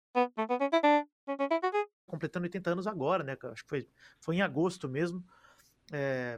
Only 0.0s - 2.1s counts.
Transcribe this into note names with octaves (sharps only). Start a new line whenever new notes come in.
B3
A3
B3
C#4
E4
D4
C#4
C#4
E4
F#4
G#4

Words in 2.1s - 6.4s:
completando 80 anos agora, né? Acho que foi, foi em agosto mesmo. É,